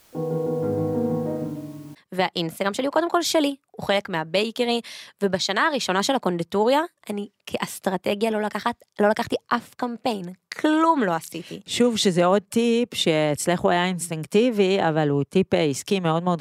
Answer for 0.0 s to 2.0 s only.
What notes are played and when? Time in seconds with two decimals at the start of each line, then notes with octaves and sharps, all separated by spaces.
0.15 D#3 B3
0.31 D#3
0.46 D#3
0.62 G#2
0.77 D#3
0.94 A#3
1.09 D#3
1.26 D#4
1.41 D3